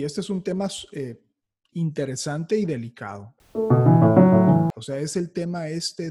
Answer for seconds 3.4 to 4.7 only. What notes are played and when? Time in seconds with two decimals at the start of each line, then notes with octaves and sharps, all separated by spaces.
3.55 A3
3.70 B2
3.86 E3
4.01 A2
4.16 F#3
4.32 A2
4.47 E3